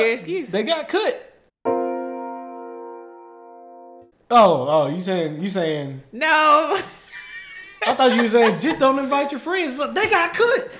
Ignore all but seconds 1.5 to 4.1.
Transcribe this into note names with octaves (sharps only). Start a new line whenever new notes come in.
C4 F4 A#4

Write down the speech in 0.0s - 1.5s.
your excuse. They got cut.